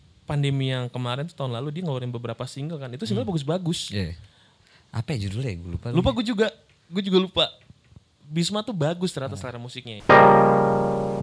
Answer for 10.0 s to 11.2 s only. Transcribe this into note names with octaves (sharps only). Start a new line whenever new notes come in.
C#3 F3 G3 A#3 D#5 A#5